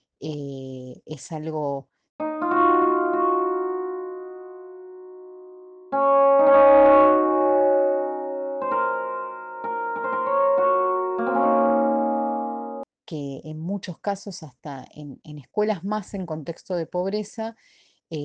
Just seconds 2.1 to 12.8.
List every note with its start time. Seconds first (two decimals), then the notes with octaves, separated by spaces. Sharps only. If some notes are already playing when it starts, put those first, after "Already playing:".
2.20 D#4
2.41 F4
2.51 F#4
2.82 F4
3.13 F#4
5.92 C#4
6.39 D#4
6.46 C#4
6.54 D#4
6.85 F#4
8.61 C5
8.71 A#4
9.64 A#4
9.96 A#4
10.04 C5
10.12 A#4
10.26 C#5
10.58 F#4
11.18 A#3
11.27 C4
11.35 C#4
11.42 D#4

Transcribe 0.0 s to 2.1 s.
eh, es algo